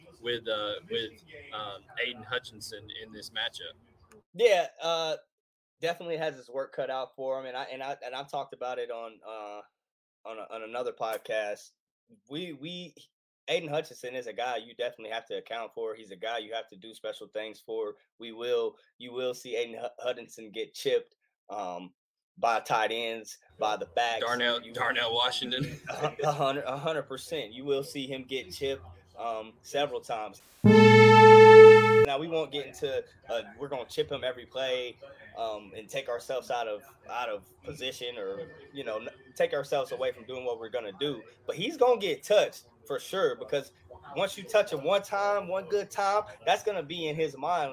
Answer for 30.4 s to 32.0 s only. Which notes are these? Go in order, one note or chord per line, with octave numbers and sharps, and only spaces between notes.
A#2 G#3 A4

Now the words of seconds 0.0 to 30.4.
with uh, with um, Aidan Hutchinson in this matchup. Yeah, uh, definitely has his work cut out for him, and I and I and I've talked about it on uh, on a, on another podcast we we Aidan Hutchinson is a guy you definitely have to account for. He's a guy you have to do special things for. We will you will see Aidan Hutchinson get chipped um, by tight ends, by the backs. Darnell you, Darnell Washington. A hundred a hundred percent. You will see him get chipped um, several times.